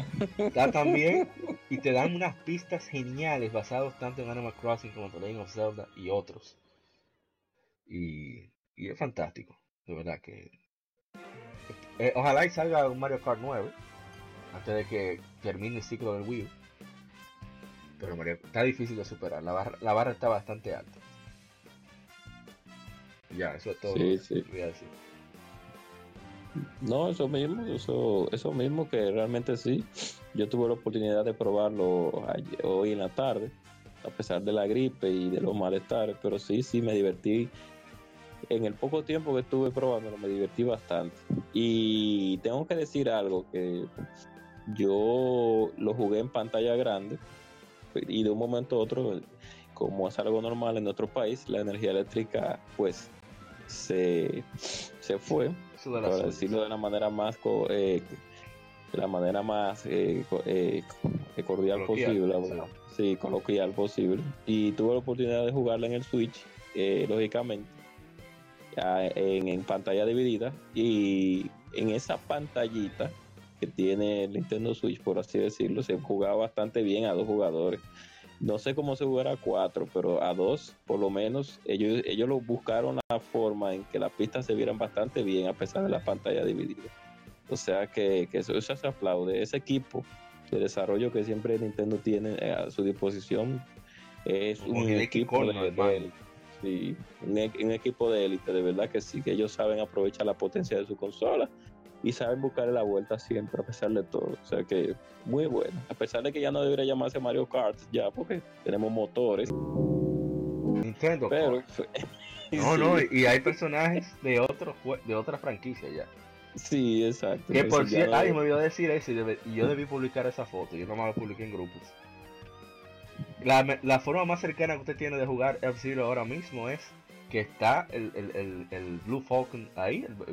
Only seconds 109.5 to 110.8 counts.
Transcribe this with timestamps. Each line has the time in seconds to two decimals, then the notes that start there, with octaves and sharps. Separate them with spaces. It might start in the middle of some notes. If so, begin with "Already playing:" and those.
Already playing: D2 C3 D#3 F#3
109.75 D2 C3 D#3 F#3
110.63 D#3 G#3 B3